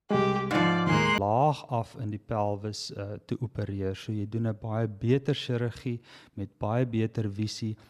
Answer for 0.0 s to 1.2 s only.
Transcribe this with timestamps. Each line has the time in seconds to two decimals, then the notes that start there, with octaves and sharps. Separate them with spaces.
0.11 C2 G#3 G4
0.51 G#2 F3 D5
0.87 D#2 A2 G#3 A#3 G#5 C6 F#6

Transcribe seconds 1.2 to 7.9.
laag af in die pelvis uh, te opereer. So jy doen 'n baie beter chirurgie met baie beter visie.